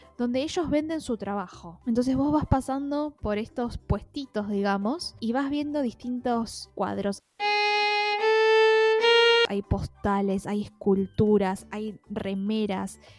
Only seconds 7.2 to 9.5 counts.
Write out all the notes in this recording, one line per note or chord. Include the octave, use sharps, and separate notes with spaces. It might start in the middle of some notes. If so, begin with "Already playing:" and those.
G#4
A4
A#4